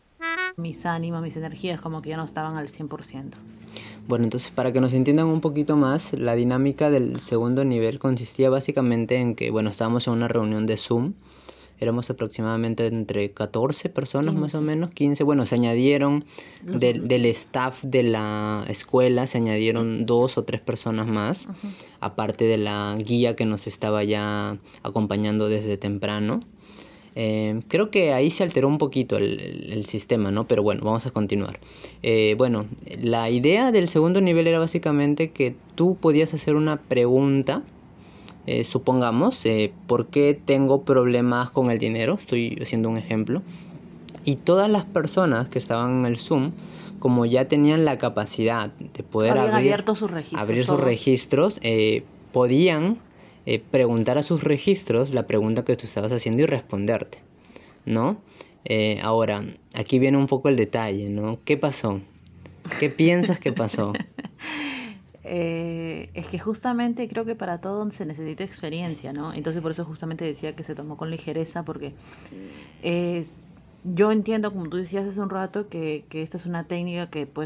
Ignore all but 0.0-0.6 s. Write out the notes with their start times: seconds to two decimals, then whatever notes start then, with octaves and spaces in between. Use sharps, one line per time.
0.22 E4
0.37 F#4